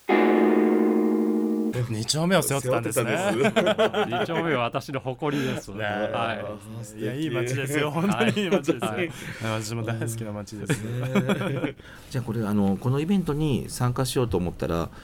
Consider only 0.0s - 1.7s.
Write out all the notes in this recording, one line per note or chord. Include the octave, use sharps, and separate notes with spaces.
A3 A#3 D#4 F4 F#4 G#4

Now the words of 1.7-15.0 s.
二丁目を背負ってたんですね。です。2丁目は私の誇りです。ねはい。いやいい街ですよ。本当にいい街ですよ、はい。私も大好きな街です、じゃあこれあのこのイベントに参加しようと思ったら